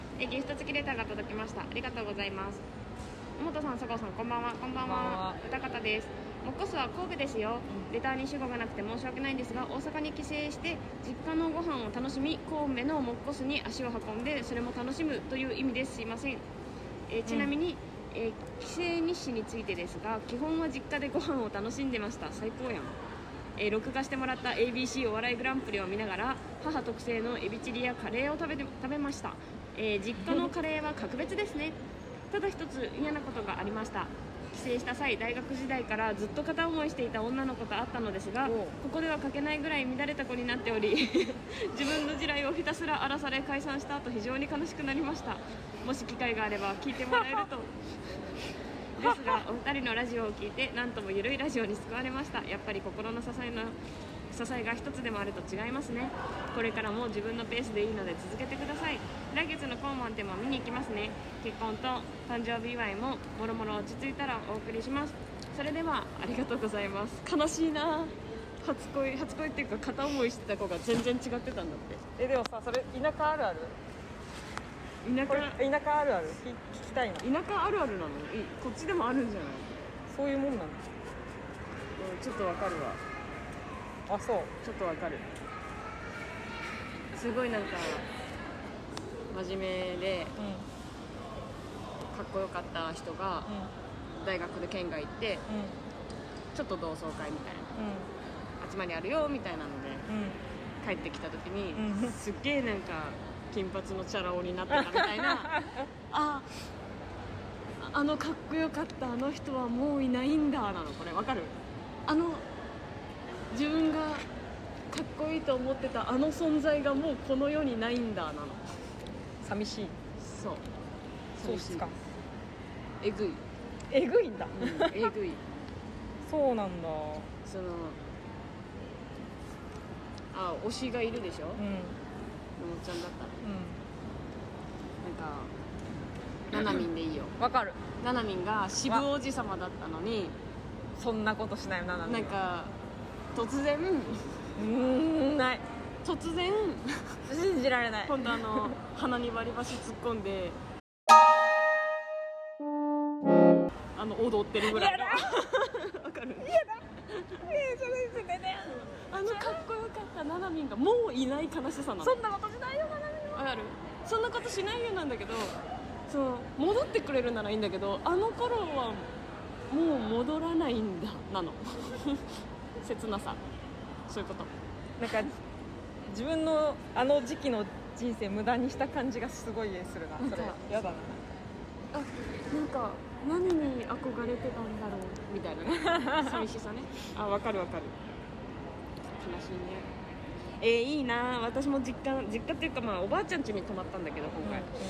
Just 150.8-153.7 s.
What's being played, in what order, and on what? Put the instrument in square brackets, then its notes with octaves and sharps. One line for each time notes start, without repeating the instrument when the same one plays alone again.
[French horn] D#5 [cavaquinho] G#5 A#5 D#6
[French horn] D4
[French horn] D#2 [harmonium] F3 G#3 C#4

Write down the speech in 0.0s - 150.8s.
えギフト付きレターが届きました。ありがとうございます。本さん佐川さんこんばんは。こんばんこんばんは。は歌方ですもっこすは神戸ですよ、レターに主語がなくて申し訳ないんですが大阪に帰省して実家のご飯を楽しみ神戸のもっこすに足を運んでそれも楽しむという意味ですすいません、えーちなみに、えー帰省日誌についてですが基本は実家でご飯を楽しんでました。最高やん。えー録画してもらった ABC お笑いグランプリを見ながら母特製のエビチリやカレーを食べて食べました、えー実家のカレーは格別ですね。ただ一つ嫌なことがありました帰省した際大学時代からずっと片思いしていた女の子と会ったのですがここでは書けないぐらい乱れた子になっており自分の地雷をひたすら荒らされ解散した後非常に悲しくなりました。もし機会があれば聞いてもらえると。ですがお二人のラジオを聞いて何ともゆるいラジオに救われました。やっぱり心の支えの支えが一つでもあると違いますね。これからも自分のペースでいいので続けてください。来月のコーマンテも見に行きますね。結婚と誕生日祝いももろもろ落ち着いたらお送りします。それではありがとうございます。悲しいな。初恋初恋っていうか片思いしてた子が全然違ってたんだって。えでもさそれ田舎あるある？田舎。田舎あるある？聞聞きたいな。田舎あるあるなの？い。こっちでもあるんじゃない？そういうもんなの？うんちょっとわかるわあそう。ちょっとわかる。すごいなんか真面目でうんうんかっこよかった人が大学で県外行ってうちょっと同窓会みたいな。集まりあるよみたいなのでんうん。帰ってきた時に、うん。すっげえなんか金髪のチャラ男になってたみたいな。ああのかっこよかったあの人はもういないんだなのこれわかる？あの自分がかっこいいと思ってたあの存在がもうこの世にないんだなの。寂しい。そう。そうっすか。えぐい、えぐいんだ。うん、えぐい。そうなんだ。そのあ推しがいるでしょ、うん。のもっちゃんだったら。うなんかななみんでいいよ。ん わかる。ななみんが渋王子様だったのに。そんなことしないよななんなんか突然。うーんない。突然。信じられない。今度あの鼻に割り箸突っ込んで